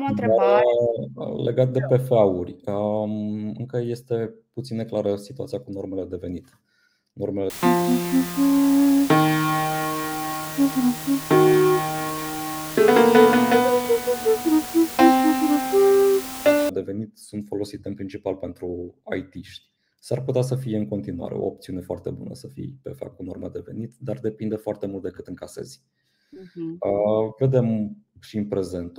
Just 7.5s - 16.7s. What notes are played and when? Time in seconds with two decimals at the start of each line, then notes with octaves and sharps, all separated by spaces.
7.63 F3 B3
7.87 B3
8.12 C4
8.36 C#4
9.10 D#3
10.57 C#4
10.75 C4
10.81 B3
11.06 C#4
11.31 D#3 F#4
12.77 A3 G#4
12.88 B3
12.96 A#3
13.15 B3 A4
13.33 B3
13.51 B3 A#4
13.64 C5
13.70 B4
13.88 A#4
14.06 B4
14.25 A4
14.45 E4
14.50 D#4
14.74 E4
14.99 C4 E4
15.23 D#4
15.40 D#4
15.48 D4
15.72 G4
16.46 D4